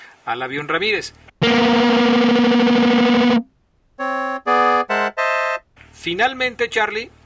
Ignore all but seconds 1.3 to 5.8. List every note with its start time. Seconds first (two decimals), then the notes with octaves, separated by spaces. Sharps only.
1.43 A#3 B3
3.99 C4 C#5
4.47 B3 G#4 D5
4.90 G#3 A#4 C5 E5 F#5 A5
5.17 C5 D#5 E5 A5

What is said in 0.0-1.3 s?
al avión Ramírez.